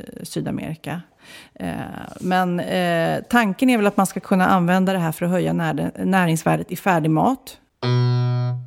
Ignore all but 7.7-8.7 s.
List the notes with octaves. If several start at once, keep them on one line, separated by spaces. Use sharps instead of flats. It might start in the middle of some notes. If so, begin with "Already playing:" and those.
B2